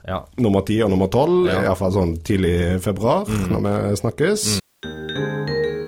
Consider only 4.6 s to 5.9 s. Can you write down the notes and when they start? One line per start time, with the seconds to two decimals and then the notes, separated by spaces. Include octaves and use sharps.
4.83 D#2 G4
5.09 G4
5.15 D3 G#3 C4 G#4
5.47 D#2 A#4
5.64 G#4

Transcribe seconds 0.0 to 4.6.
Ja. Nummer ti og nummer tolv, Ja. Mm. iallfall sånn tidlig i februar, når vi snakkes.